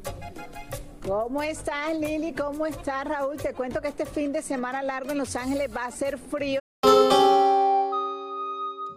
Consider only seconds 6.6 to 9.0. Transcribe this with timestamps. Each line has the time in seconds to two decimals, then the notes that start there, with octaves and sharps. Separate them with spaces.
6.83 C4 G#4 A4
7.10 C#4 G4 G5
7.92 D#6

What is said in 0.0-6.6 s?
¿Cómo estás, Lili? ¿Cómo estás, Raúl? Te cuento que este fin de semana largo en Los Ángeles va a ser frío.